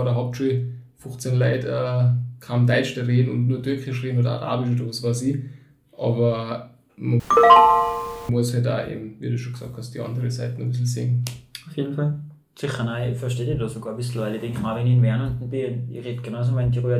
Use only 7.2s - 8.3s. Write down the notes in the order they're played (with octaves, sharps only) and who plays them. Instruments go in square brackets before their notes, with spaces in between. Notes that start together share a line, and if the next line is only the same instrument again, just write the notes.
[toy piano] D6
A#4
F5
C6
A5